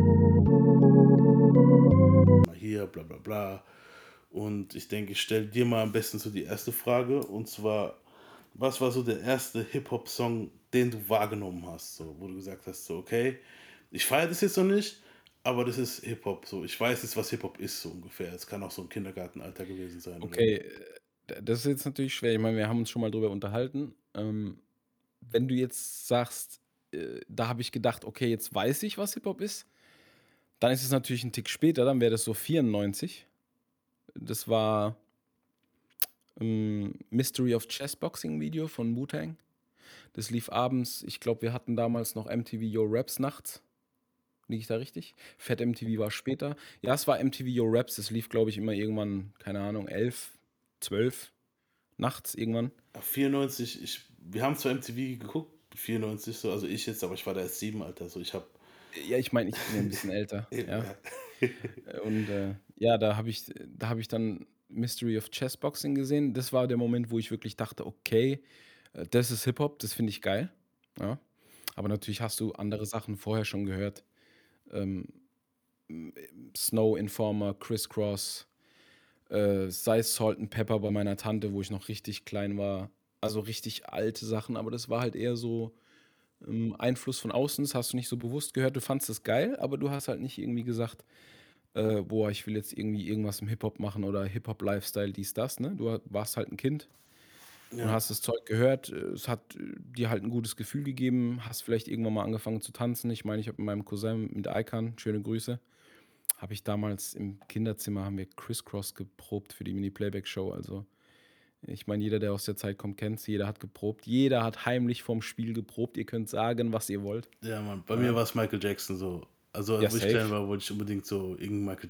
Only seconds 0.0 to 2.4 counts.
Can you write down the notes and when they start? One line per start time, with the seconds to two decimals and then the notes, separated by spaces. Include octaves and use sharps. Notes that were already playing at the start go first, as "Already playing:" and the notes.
Already playing: F#2 D3 F3 G#3 A#3 A#4
0.46 C#3 F3 A3 A#3 C#4 A4
0.82 G#3 G#4
1.18 A3 A4
1.55 B3 B4
1.91 G2 D#3 F#3 C4 C5
2.27 B3 B4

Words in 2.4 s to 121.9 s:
Mal hier, bla bla bla. Und ich denke, ich stelle dir mal am besten so die erste Frage und zwar, was war so der erste Hip-Hop-Song, den du wahrgenommen hast, so, wo du gesagt hast, so, okay, ich feiere das jetzt noch nicht, aber das ist Hip-Hop, so, ich weiß jetzt, was Hip-Hop ist, so ungefähr. Es kann auch so ein Kindergartenalter gewesen sein. Okay, oder? Das ist jetzt natürlich schwer. Ich meine, wir haben uns schon mal drüber unterhalten. Ähm, wenn du jetzt sagst, äh, da habe ich gedacht, okay, jetzt weiß ich, was Hip-Hop ist, dann ist es natürlich ein Tick später, dann wäre das so 94. Das war ähm, Mystery of Chessboxing Video von Wu-Tang. Das lief abends, ich glaube, wir hatten damals noch MTV Yo Raps nachts. Liege ich da richtig? Fett MTV war später. Ja, es war MTV Yo Raps, das lief, glaube ich, immer irgendwann, keine Ahnung, 11, zwölf nachts irgendwann. 94, ich, wir haben zwar MTV geguckt, 94 so, also ich jetzt, aber ich war da erst sieben, Alter, so ich habe ja, ich meine, ich bin ja ein bisschen älter. ja. Und äh, ja, da habe ich, da ich dann Mystery of Chessboxing gesehen. Das war der Moment, wo ich wirklich dachte, okay, äh, das ist Hip-Hop, das finde ich geil. Ja. Aber natürlich hast du andere Sachen vorher schon gehört. Ähm, Snow Informer, Crisscross, äh, sei es Salt and Pepper bei meiner Tante, wo ich noch richtig klein war. Also richtig alte Sachen, aber das war halt eher so ähm, Einfluss von außen. Das hast du nicht so bewusst gehört. Du fandest das geil, aber du hast halt nicht irgendwie gesagt, äh, boah, ich will jetzt irgendwie irgendwas im Hip-Hop machen oder Hip-Hop-Lifestyle, dies, das. Ne? Du warst halt ein Kind ja. und hast das Zeug gehört. Es hat äh, dir halt ein gutes Gefühl gegeben. Hast vielleicht irgendwann mal angefangen zu tanzen. Ich meine, ich habe mit meinem Cousin, mit Icon, schöne Grüße, habe ich damals im Kinderzimmer, haben wir Crisscross geprobt für die Mini-Playback-Show. Also ich meine, jeder, der aus der Zeit kommt, kennt es. Jeder hat geprobt. Jeder hat heimlich vom Spiel geprobt. Ihr könnt sagen, was ihr wollt. Ja, Mann. Bei ja. mir war es Michael Jackson so. Also, als ja, ich klein war, wollte ich unbedingt so irgendein Michael